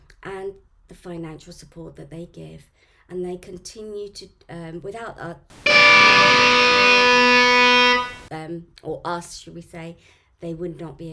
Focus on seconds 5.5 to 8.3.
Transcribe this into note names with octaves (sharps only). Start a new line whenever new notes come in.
B3 D5